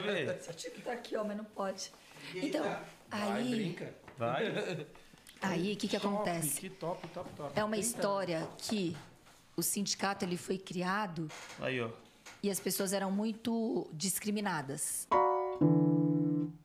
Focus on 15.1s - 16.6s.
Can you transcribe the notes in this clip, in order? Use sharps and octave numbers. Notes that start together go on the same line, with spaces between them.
F#4 D5 F5 A#5 B5 C#6
D3 E3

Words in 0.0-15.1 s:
ver. Distintivo tá aqui, ó, mas não pode. Então, Vai, aí, brinca. Vai. aí, o que que Top, acontece? Que top, top, top. É uma 30 história que o sindicato ele foi criado Aí, ó. E as pessoas eram muito discriminadas